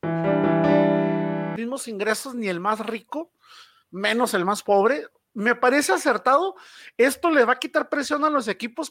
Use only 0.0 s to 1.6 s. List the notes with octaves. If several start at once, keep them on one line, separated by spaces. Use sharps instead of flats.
E3
G3 D4
E3
G3 D4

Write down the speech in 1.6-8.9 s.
mismos ingresos ni el más rico, menos el más pobre. Me parece acertado, esto le va a quitar presión a los equipos